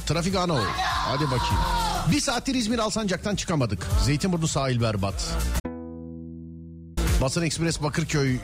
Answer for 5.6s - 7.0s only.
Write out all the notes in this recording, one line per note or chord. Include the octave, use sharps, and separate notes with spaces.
E2 E3 B3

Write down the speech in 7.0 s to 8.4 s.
Basın Ekspres Bakırköy